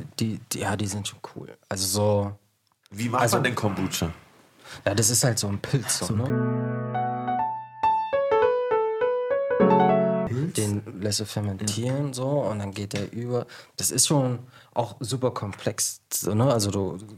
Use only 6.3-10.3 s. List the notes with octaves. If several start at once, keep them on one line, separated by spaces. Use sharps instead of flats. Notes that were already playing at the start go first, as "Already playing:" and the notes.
Already playing: B2 A3
F#5
F#5
A5
A5
C#5
A4
B4
A4
B4
C#5
B4
C#3 F#3 A3 C#5
A5
F#5
E5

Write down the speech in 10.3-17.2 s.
Pilz? Den lässt du fermentieren so und dann geht der über. Das ist schon auch super komplex, so, ne? Also du,